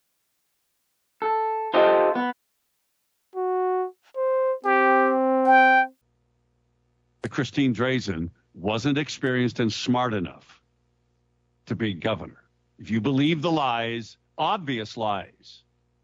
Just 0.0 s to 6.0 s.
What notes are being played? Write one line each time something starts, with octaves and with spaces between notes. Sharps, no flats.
A4
F4 G4 A4 C5 D#5
B3
F#4
C5
C4 G4
G5